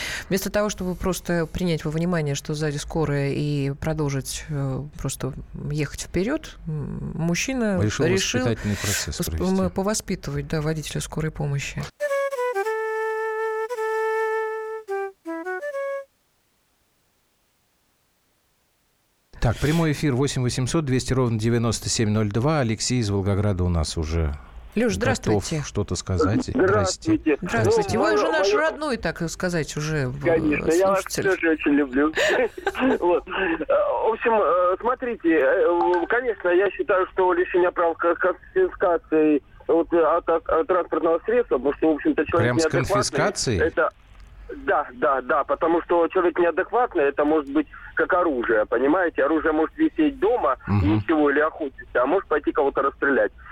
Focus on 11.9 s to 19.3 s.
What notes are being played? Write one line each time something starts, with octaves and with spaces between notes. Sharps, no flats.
D5
C#5
C#5
B4
G4
A4
B4
A4
G4
E4
F#4
D5
C#5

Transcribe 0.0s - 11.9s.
вместо того, чтобы просто принять во внимание, что сзади скорая, и продолжить э, просто ехать вперед, мужчина Решил решил, воспитательный процесс провести. повоспитывать да, водителя скорой помощи.